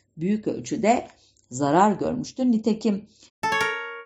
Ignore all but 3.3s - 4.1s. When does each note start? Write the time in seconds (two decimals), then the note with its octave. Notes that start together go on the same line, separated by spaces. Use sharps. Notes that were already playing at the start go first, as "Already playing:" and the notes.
3.43 A4
3.52 C#5
3.61 A#4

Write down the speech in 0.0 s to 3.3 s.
büyük ölçüde zarar görmüştür. Nitekim